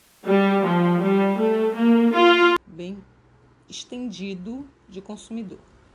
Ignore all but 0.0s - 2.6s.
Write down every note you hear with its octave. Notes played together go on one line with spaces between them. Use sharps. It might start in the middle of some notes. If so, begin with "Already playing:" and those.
G3
F3
G3
A3
A#3
F4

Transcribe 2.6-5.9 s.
Bem estendido de consumidor.